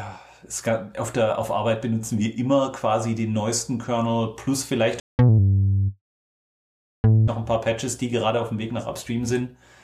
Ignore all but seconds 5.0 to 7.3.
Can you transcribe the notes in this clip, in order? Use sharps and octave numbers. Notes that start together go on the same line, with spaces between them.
B2
A2
G2
A2